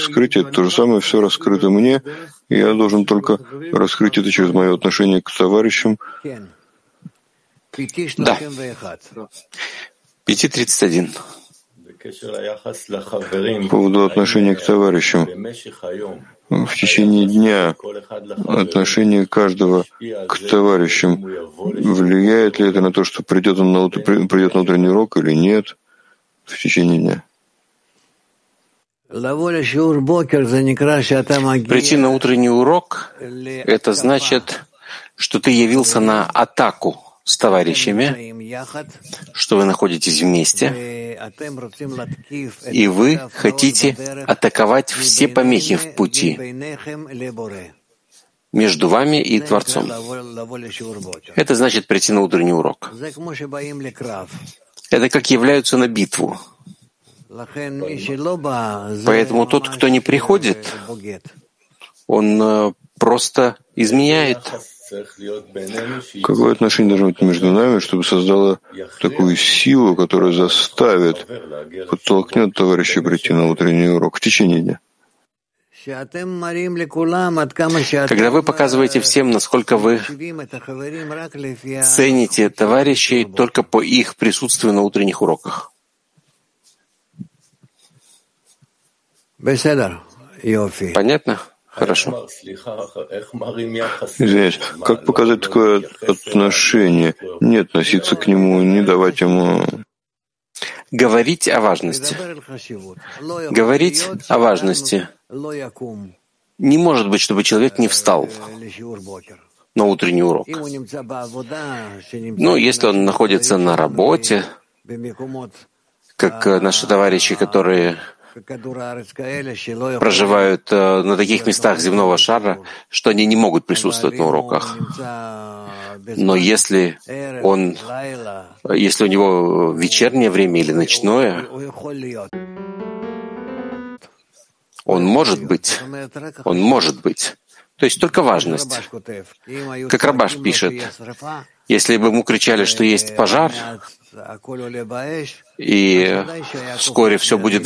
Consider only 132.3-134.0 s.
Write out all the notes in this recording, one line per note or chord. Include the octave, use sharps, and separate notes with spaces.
F#3
G3
A3
A#3
B3
C4
B3
B3